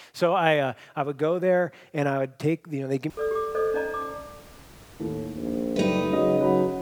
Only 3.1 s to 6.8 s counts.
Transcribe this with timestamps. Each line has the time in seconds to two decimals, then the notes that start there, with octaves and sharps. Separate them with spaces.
3.17 A4 D5 E6
3.31 G4 D6
3.55 A4 C5 D5 D#5
3.74 C#4 D#4 D5 D#5 A5 A#5
3.94 D6
5.00 D#2 A2
5.36 A#1
5.76 F#1 G3 A3 D#4 B4
6.11 C#3 F#3 G#3 D#5
6.40 F#3 F#5 B5